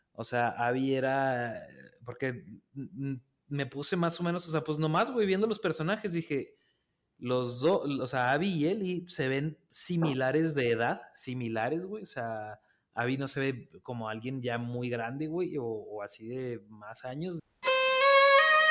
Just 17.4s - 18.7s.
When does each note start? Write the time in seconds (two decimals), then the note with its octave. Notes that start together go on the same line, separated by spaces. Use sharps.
17.64 C5
18.01 C#5
18.38 D#5